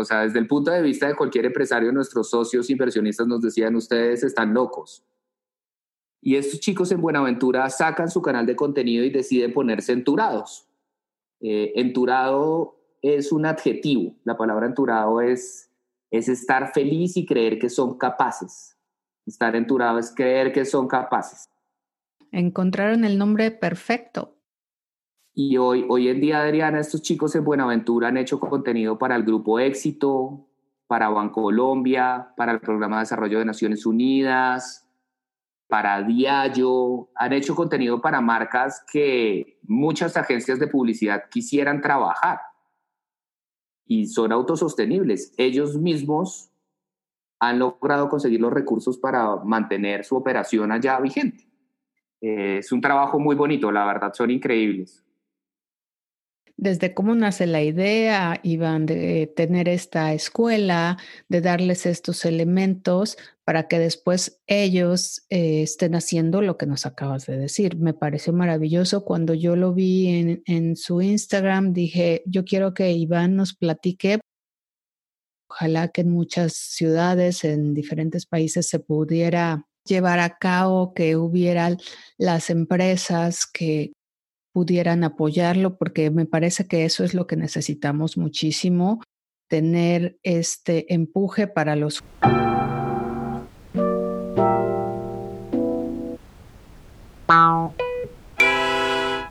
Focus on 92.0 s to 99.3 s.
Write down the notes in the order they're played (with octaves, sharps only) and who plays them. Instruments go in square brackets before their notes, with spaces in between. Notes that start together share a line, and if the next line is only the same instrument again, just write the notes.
[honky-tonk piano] C#2 A#2 F#4 G5 E6 A6
[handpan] F#3 A#3 D5
A#2 G3 F4 G4 A#4 E5
B3 C#4 E4
[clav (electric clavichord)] E3
B4
[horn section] C3 B4 E5 [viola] E4 G#5 [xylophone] D7